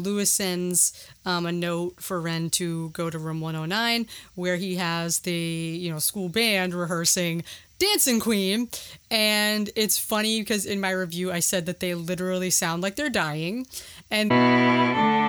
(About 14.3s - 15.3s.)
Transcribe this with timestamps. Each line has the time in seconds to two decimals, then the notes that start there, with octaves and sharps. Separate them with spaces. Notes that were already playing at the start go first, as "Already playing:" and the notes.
Already playing: B2 B3 E4
14.93 D3 A3 D4 A4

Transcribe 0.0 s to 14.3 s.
Lewis sends um, a note for Ren to go to room 109 where he has the you know school band rehearsing Dancing Queen, and it's funny because in my review I said that they literally sound like they're dying, and